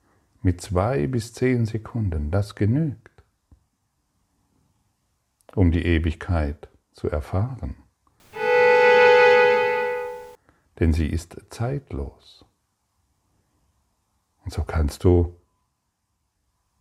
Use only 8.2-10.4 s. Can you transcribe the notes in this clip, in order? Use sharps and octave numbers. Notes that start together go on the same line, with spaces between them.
G#4 A4 B4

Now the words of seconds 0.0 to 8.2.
Mit zwei bis zehn Sekunden. Das genügt, um die Ewigkeit zu erfahren.